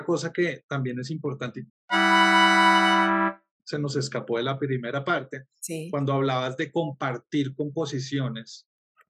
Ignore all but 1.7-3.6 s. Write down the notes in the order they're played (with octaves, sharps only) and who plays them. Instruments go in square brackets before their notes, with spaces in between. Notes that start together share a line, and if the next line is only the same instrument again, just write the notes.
[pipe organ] G3 E4 [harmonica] F#5 B5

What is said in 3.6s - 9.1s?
se nos escapó de la primera parte, sí. cuando hablabas de compartir composiciones,